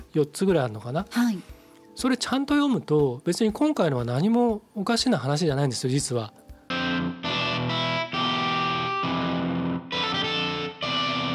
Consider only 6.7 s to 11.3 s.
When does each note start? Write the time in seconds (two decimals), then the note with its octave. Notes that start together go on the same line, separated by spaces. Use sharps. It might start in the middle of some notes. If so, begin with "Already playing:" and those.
Already playing: F2 D3 C4
7.24 E2 B2 D4
7.69 E4
8.13 E2 B2 G4
9.03 F2 C3 E3
9.92 F2 D3 B4
10.03 A4
10.14 G4
10.24 A4
10.82 E2 C3 D5